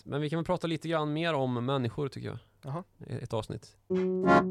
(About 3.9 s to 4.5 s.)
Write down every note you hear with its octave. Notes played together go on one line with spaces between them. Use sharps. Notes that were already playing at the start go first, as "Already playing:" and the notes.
Already playing: F#3
D#2 C#3 F#3 G#3 C#4 F4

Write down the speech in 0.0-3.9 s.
Men vi kan väl prata lite grann mer om människor tycker jag. Jaha, Ett avsnitt.